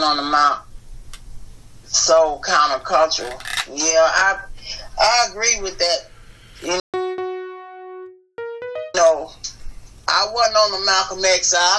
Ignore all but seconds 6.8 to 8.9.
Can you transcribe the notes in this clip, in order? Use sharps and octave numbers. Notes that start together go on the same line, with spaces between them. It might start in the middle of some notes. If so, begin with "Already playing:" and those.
F#4
F#4
A#4
B4
D#5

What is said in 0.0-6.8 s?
on the Mount so countercultural? Yeah, I I agree with that. You